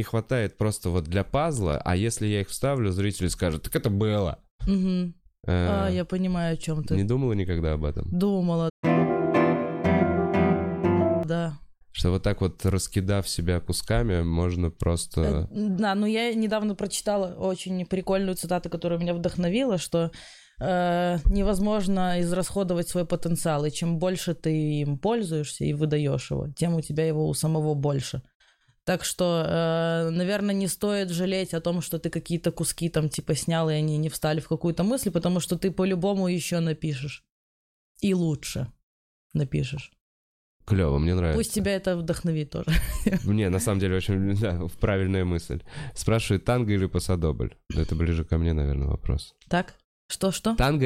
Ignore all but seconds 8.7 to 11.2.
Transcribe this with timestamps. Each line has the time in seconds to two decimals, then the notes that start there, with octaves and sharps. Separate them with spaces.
8.84 E3 B3 D4 F4
8.97 G4
9.10 F4
9.22 E4
9.34 E3 B3 D4 E4 F4
9.84 F2 E3 G3 B3 E4
10.00 F4
10.17 G4
10.34 F2 E3 G3 B3
10.84 G2 F3 B3 F4
11.01 E4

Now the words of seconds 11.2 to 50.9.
да. Что вот так вот раскидав себя кусками, можно просто... Э, Да, но я недавно прочитала очень прикольную цитату, которая меня вдохновила, что э, невозможно израсходовать свой потенциал, и чем больше ты им пользуешься и выдаешь его, тем у тебя его у самого больше. Так что, э, наверное, не стоит жалеть о том, что ты какие-то куски там типа снял, и они не встали в какую-то мысль, потому что ты по-любому еще напишешь. И лучше напишешь. Клево, мне нравится. Пусть тебя это вдохновит тоже. Мне, на самом деле, очень да, правильная мысль. Спрашивает, танго или пасадобль? Это ближе ко мне, наверное, вопрос. Так? Что-что? Танго